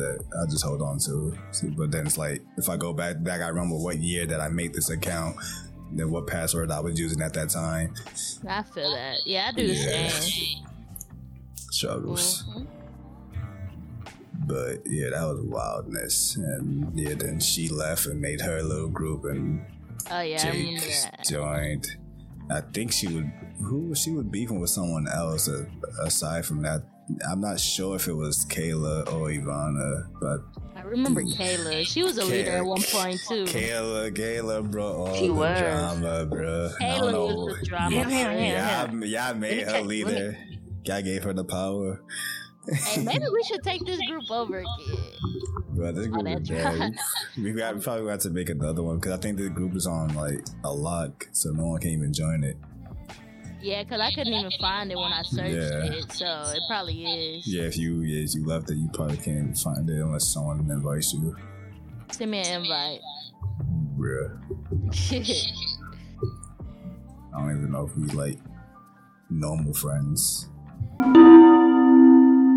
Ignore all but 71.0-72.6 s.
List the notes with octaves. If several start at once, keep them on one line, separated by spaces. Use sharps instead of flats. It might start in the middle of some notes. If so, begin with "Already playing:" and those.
Already playing: C4
E4